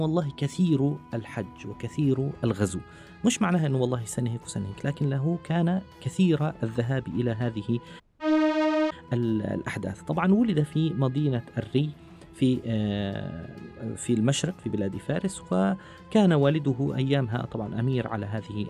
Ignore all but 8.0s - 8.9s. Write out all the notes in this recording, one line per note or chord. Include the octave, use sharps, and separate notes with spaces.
D#4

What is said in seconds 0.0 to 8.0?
والله كثير الحج وكثير الغزو. مش معناها انه والله سنة هيك وسنة هيك لكن له كان كثير الذهاب إلى هذه